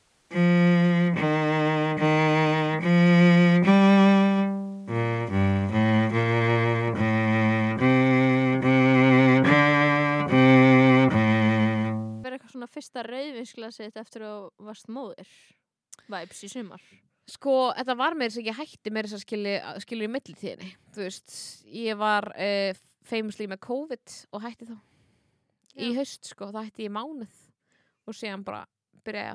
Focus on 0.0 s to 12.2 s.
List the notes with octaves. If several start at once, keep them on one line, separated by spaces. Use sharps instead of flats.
F3
D#3
D#3
F3
G3
A#2
G2
A2
A#2
A2
C3
C3
D3
C3
A2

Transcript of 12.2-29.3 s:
verið eitthvað svona fyrsta rauðvinsklasið eftir að varst móðir vibes í sumar Sko, þetta var þess að ég hætti með þess að skilja, í millitíðinni. Þú veist, ég var uh, famously með COVID og hætti þá. Í Já. haust, sko, það hætti ég í mánuð og síðan bara byrjaði